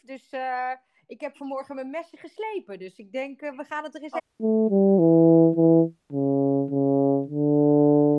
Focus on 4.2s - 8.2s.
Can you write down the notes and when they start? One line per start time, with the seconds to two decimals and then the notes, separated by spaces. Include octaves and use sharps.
4.41 A3
4.70 G3
4.99 E3
5.56 E3
6.13 C#3
6.71 C#3
7.28 D3